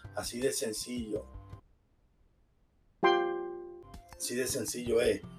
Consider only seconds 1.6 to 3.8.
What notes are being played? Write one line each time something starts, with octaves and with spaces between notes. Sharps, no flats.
F4 G4 G5 C6